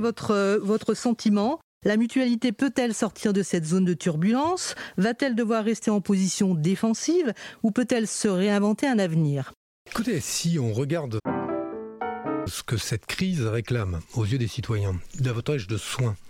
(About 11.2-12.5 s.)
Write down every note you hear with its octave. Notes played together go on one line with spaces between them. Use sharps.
C3 E3 G3 B3
E4 G4 D5
A3
A3 A4 A#4 F#5
C#3 D#4 A4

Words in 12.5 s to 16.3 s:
ce que cette crise réclame aux yeux des citoyens, davantage de soins,